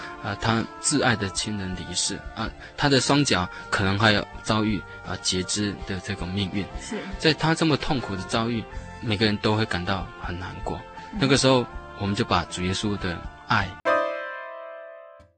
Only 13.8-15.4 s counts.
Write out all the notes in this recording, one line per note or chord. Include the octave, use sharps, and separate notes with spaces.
E4 C5 D5 D#5 D#6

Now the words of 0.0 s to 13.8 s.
啊，他挚爱的亲人离世啊，他的双脚可能还要遭遇啊截肢的这种命运。是，在他这么痛苦的遭遇，每个人都会感到很难过。嗯、那个时候，我们就把主耶稣的爱